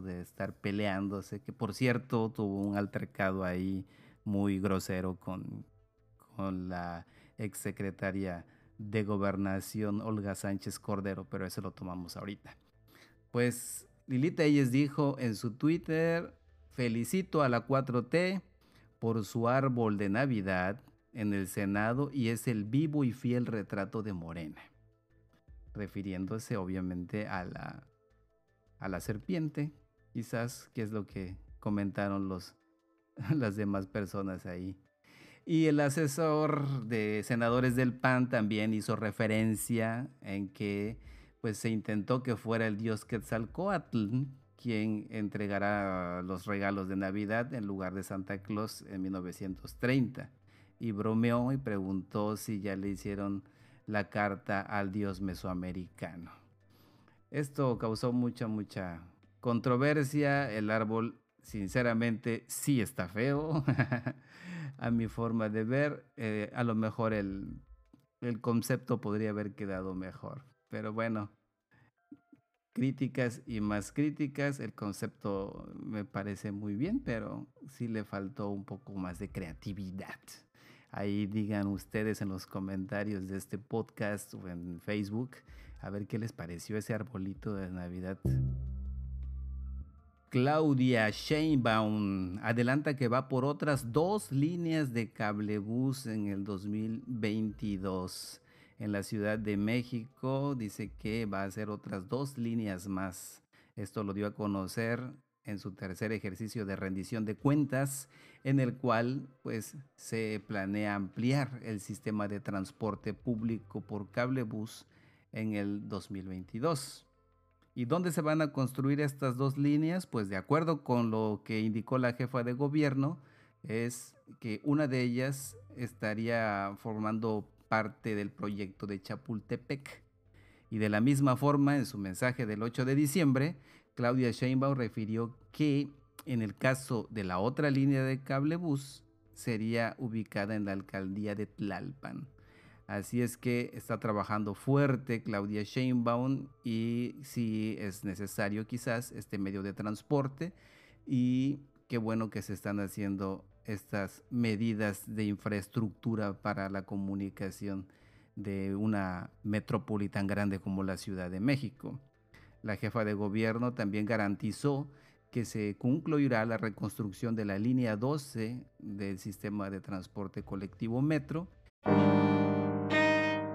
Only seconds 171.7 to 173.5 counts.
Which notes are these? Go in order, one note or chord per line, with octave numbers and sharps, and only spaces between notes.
G#2 D#3 G3 D4
D#4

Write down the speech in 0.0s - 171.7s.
de estar peleándose, que por cierto tuvo un altercado ahí muy grosero con, con la exsecretaria de gobernación Olga Sánchez Cordero, pero eso lo tomamos ahorita. Pues Lilita Ellis dijo en su Twitter, felicito a la 4T por su árbol de Navidad en el Senado y es el vivo y fiel retrato de Morena refiriéndose obviamente a la, a la serpiente, quizás, que es lo que comentaron los, las demás personas ahí. Y el asesor de senadores del PAN también hizo referencia en que pues se intentó que fuera el dios Quetzalcoatl quien entregará los regalos de Navidad en lugar de Santa Claus en 1930. Y bromeó y preguntó si ya le hicieron la carta al dios mesoamericano. Esto causó mucha, mucha controversia. El árbol, sinceramente, sí está feo, a mi forma de ver. Eh, a lo mejor el, el concepto podría haber quedado mejor. Pero bueno, críticas y más críticas. El concepto me parece muy bien, pero sí le faltó un poco más de creatividad. Ahí digan ustedes en los comentarios de este podcast o en Facebook A ver qué les pareció ese arbolito de Navidad. Claudia Sheinbaum adelanta que va por otras dos líneas de cablebús en el 2022. En la Ciudad de México dice que va a hacer otras dos líneas más. Esto lo dio a conocer en su tercer ejercicio de rendición de cuentas, en el cual pues se planea ampliar el sistema de transporte público por cablebús en el 2022. ¿Y dónde se van a construir estas dos líneas? Pues de acuerdo con lo que indicó la jefa de gobierno, es que una de ellas estaría formando parte del proyecto de Chapultepec. Y de la misma forma, en su mensaje del 8 de diciembre, Claudia Sheinbaum refirió que en el caso de la otra línea de cablebús sería ubicada en la alcaldía de Tlalpan. Así es que está trabajando fuerte Claudia Sheinbaum y si es necesario quizás este medio de transporte y qué bueno que se están haciendo estas medidas de infraestructura para la comunicación de una metrópoli tan grande como la Ciudad de México. La jefa de gobierno también garantizó que se concluirá la reconstrucción de la línea 12 del sistema de transporte colectivo Metro